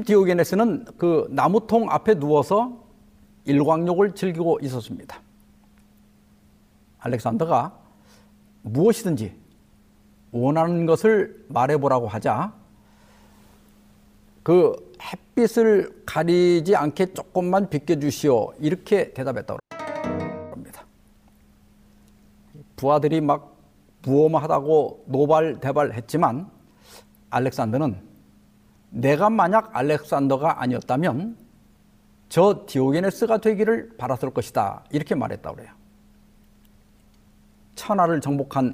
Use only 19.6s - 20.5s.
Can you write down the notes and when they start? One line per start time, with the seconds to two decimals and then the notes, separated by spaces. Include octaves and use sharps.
19.71 E4
19.79 D#4
19.87 D4
19.95 D#4
20.03 F#2 D#3 G#3 B3 E4
20.20 D#4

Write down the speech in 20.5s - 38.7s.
합니다. 부하들이 막 무엄하다고 노발대발했지만 알렉산더는 내가 만약 알렉산더가 아니었다면 저 디오게네스가 되기를 바랐을 것이다 이렇게 말했다고 그래요. 천하를 정복한